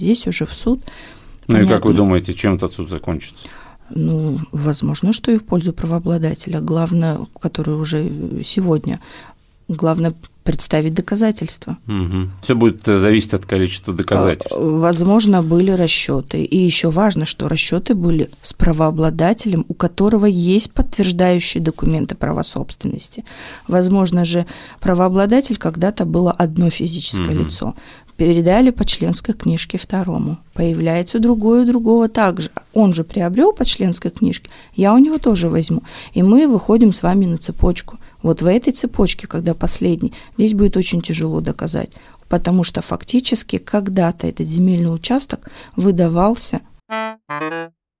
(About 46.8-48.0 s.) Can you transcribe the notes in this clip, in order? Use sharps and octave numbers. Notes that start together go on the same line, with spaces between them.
A3
D3
D#3
E3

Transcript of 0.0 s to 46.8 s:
Здесь уже в суд. Ну понятно. и как вы думаете, чем этот суд закончится? Ну, возможно, что и в пользу правообладателя. Главное, который уже сегодня Главное представить доказательства. Угу. Все будет э, зависеть от количества доказательств. А, возможно, были расчеты. И еще важно, что расчеты были с правообладателем, у которого есть подтверждающие документы права собственности. Возможно же, правообладатель когда-то было одно физическое угу. лицо. Передали по членской книжке второму. Появляется другое у другого также. Он же приобрел по членской книжке, я у него тоже возьму. И мы выходим с вами на цепочку– вот в этой цепочке, когда последний, здесь будет очень тяжело доказать, потому что фактически когда-то этот земельный участок выдавался